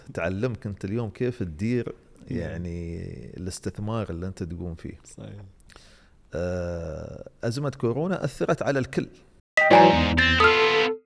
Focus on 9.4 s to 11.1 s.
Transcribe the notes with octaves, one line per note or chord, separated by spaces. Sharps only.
D#5 G5 B6
G#2 E3 F#3 D5 G#5 A#5
E2
C4 A6
B3 F4 A4 D#6 F6